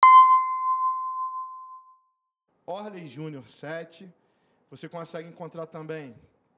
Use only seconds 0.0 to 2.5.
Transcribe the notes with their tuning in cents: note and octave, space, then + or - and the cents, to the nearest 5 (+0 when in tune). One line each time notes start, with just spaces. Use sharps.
C6 -20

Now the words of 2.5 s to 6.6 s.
Orley Júnior 7. Você consegue encontrar também